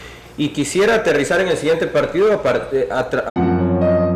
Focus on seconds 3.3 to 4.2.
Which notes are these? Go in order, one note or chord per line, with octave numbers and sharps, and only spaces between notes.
F#2 F3 C4 F#5
C#5
D#5